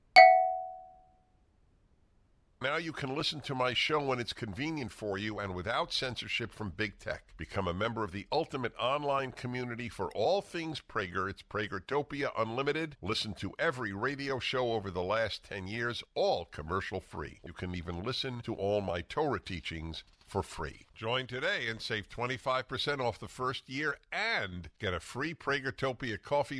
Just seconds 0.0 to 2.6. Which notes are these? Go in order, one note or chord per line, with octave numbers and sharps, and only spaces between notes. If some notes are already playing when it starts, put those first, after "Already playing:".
E5 F#5